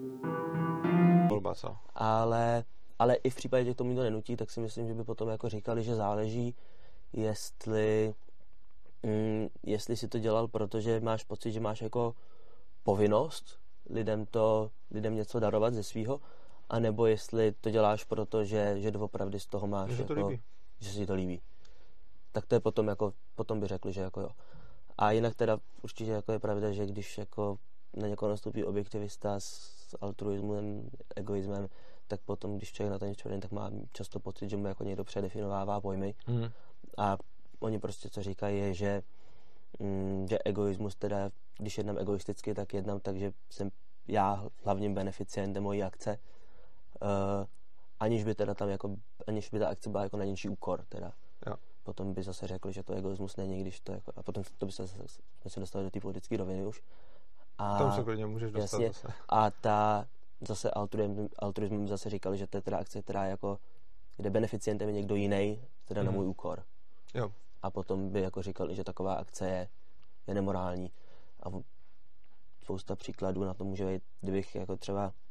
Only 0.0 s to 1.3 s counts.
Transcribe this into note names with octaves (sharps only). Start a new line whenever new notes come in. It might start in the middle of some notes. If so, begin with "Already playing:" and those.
Already playing: C3
E3
E3
F3 F4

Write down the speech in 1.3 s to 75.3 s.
Volba, co? Ale ale i v případě, že k tomu nikdo nenutí, tak si myslím, že by potom jako říkali, že záleží, jestli, mm, jestli si to dělal, protože máš pocit, že máš jako povinnost lidem, to, lidem něco darovat ze svého, anebo jestli to děláš proto, že, že doopravdy z toho máš, že, jako, to líbí. že si to líbí. Tak to je potom, jako, potom by řekli, že jako jo. A jinak teda určitě jako je pravda, že když jako na někoho nastoupí objektivista s altruismem, egoismem, tak potom, když člověk na to něco tak má často pocit, že mu jako někdo předefinovává pojmy. Mm. A oni prostě co říkají je, že, mm, že egoismus teda, když jednám egoisticky, tak jednám tak, že jsem já hlavním beneficientem mojí akce, aniž by teda tam jako, aniž by ta akce byla jako na něčí úkor teda. Jo. Potom by zase řekli, že to egoismus není, když to jako, a potom to by se, jsme se dostali do té politické roviny už. A, Tam se klidně můžeš dostat jasně, zase. A ta, zase altruism, altruism zase říkali, že to je teda akce, která jako, kde beneficientem je někdo jiný, teda mm. na mhm. můj úkor. Jo. A potom by jako říkali, že taková akce je, je nemorální. A spousta příkladů na to může být, kdybych jako třeba,